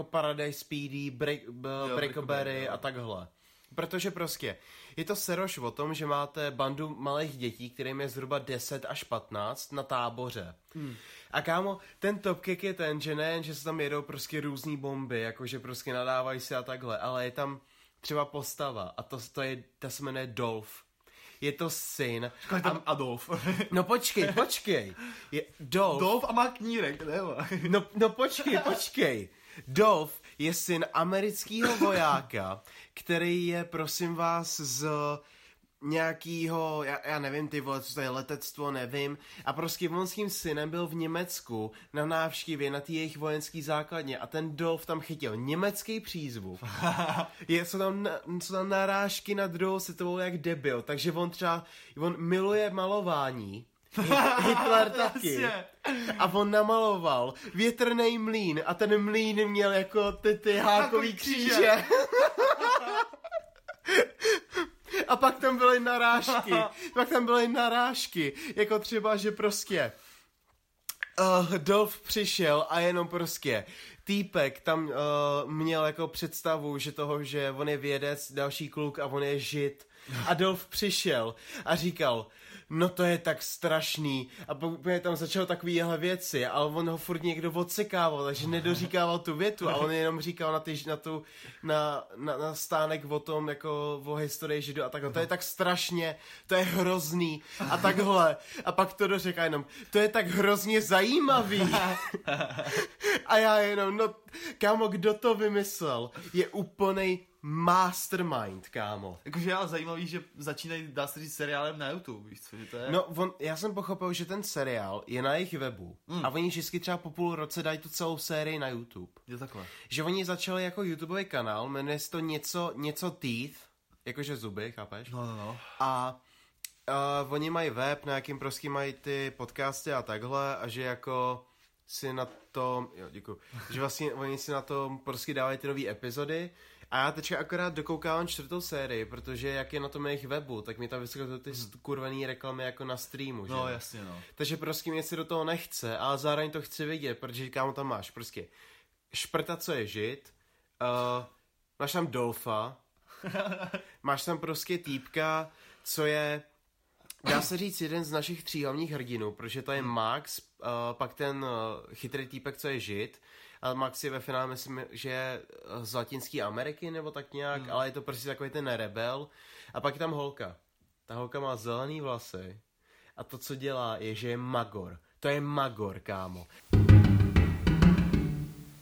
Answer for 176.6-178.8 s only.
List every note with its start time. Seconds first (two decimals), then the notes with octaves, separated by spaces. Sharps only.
176.73 G#2
176.89 G#2
177.04 G2
177.20 G2
177.36 F2
177.67 D#3
177.82 F3
177.98 D#3
178.13 D3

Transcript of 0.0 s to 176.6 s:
Paradise PD, Break, b- Brickleberry, Brickleberry jo. a takhle. Protože prostě je to seroš o tom, že máte bandu malých dětí, kterým je zhruba 10 až 15 na táboře. Hmm. A kámo, ten top kick je ten, že ne, že se tam jedou prostě různý bomby, jakože prostě nadávají si a takhle, ale je tam třeba postava a to, to je, ta se jmenuje Dolph. Je to syn. Říkal tam Adolf. No počkej, počkej. Je Dolph. Dolf a má knírek, ne? No, no počkej, počkej. Dolph je syn amerického vojáka, který je, prosím vás, z nějakýho, já, já nevím, ty vole, co to je letectvo, nevím. A prostě on s tím synem byl v Německu na návštěvě na té jejich vojenské základně a ten Dolph tam chytil německý přízvuk. je, jsou, tam, na- jsou tam narážky na druhou světovou jak debil, takže on třeba, on miluje malování, Hit- Hitler taky. A on namaloval větrný mlín a ten mlín měl jako ty, ty Hákový kříže. A pak tam byly narážky. pak tam byly narážky. Jako třeba, že prostě uh, Dolph přišel a jenom prostě týpek tam uh, měl jako představu, že toho, že on je vědec, další kluk a on je žid. A Dolph přišel a říkal, no to je tak strašný. A pokud tam začal takovýhle věci, ale on ho furt někdo odsekával, takže nedoříkával tu větu a on jenom říkal na, ty, na, tu, na, na, na stánek o tom, jako o historii židu a tak. No, to je tak strašně, to je hrozný a takhle. A pak to dořekl jenom, to je tak hrozně zajímavý. a já jenom, no kámo, kdo to vymyslel? Je úplnej mastermind, kámo. Jakože ale zajímavý, že začínají, dá se říct, seriálem na YouTube, víš co, že to je? No, on, já jsem pochopil, že ten seriál je na jejich webu mm. a oni vždycky třeba po půl roce dají tu celou sérii na YouTube. Je takhle. Že oni začali jako YouTubeový kanál, jmenuje se to něco, něco Teeth, jakože zuby, chápeš? No, no, no. A uh, oni mají web, na jakým prostě mají ty podcasty a takhle a že jako si na tom, jo, děkuji, že vlastně oni si na tom prostě dávají ty nové epizody a já teďka akorát dokoukávám čtvrtou sérii, protože jak je na tom jejich webu, tak mi tam vyskakují ty hmm. kurvený reklamy jako na streamu, že? No jasně, no. Takže prostě mě si do toho nechce, ale zároveň to chci vidět, protože říkám, tam máš prostě šprta, co je žid, uh, máš tam Dolfa, máš tam prostě týpka, co je dá se říct jeden z našich tří hlavních hrdinů, protože to je Max, uh, pak ten uh, chytrý týpek, co je žid, a Max je ve finále, myslím, že je z Latinské Ameriky nebo tak nějak, hmm. ale je to prostě takový ten rebel. A pak je tam holka. Ta holka má zelený vlasy a to, co dělá, je, že je magor. To je magor, kámo.